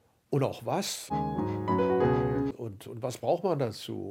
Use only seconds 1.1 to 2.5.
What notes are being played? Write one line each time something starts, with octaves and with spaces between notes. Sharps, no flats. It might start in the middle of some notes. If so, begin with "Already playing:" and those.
Already playing: D#2 C#3 G#3 G#5
G#2 F#3
F#2 F#3 B5
B4
F#4
C#2 B2 F#3 G#4
C#3